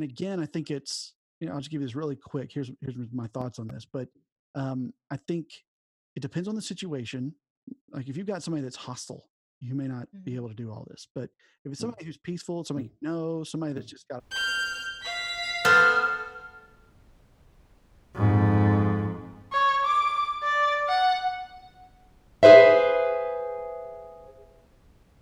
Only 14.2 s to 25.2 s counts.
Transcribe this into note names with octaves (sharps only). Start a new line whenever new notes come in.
F6 G6
F5 B6
B3 A4 C5 F6
F2 G#2
C#5
D6
D5
F#5
G#4 B4 C5 E5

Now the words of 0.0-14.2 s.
again, I think it's you know I'll just give you this really quick. Here's here's my thoughts on this, but um, I think it depends on the situation. Like if you've got somebody that's hostile, you may not be Mhm. able to do all this. But if it's somebody who's peaceful, somebody you know, somebody that's just got